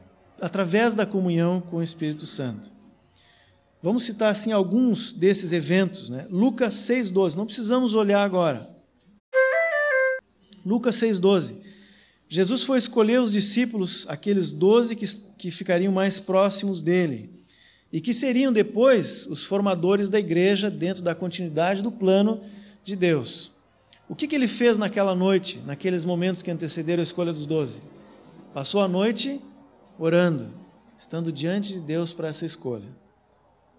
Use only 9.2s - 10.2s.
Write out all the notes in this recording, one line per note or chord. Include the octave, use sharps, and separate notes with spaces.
C5
E5
D5
C5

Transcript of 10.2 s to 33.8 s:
Lucas 6:12. Jesus foi escolher os discípulos, aqueles doze que, que ficariam mais próximos dele, e que seriam depois os formadores da igreja dentro da continuidade do plano de Deus. O que, que ele fez naquela noite, naqueles momentos que antecederam a escolha dos doze? Passou a noite orando, estando diante de Deus para essa escolha.